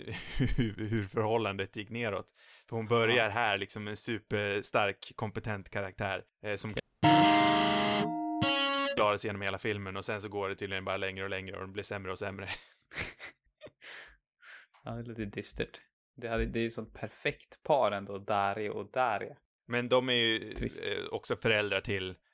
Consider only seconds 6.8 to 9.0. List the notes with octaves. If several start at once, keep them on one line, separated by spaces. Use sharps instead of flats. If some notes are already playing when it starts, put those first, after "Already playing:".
D3 F3 D#4 F5 A#5
G#3 G4
C#4